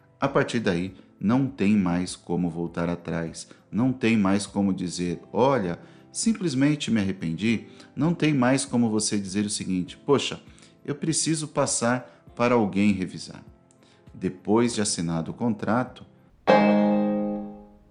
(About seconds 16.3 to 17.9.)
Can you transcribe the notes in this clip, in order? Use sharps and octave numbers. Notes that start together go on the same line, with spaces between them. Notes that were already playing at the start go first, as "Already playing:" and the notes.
D#3 G#3 C5